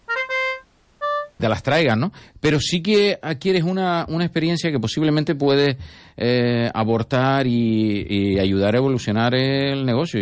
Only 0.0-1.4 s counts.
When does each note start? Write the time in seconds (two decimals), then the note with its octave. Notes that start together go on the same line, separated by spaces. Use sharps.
0.09 A#4
0.16 C5
0.30 C5
1.02 D5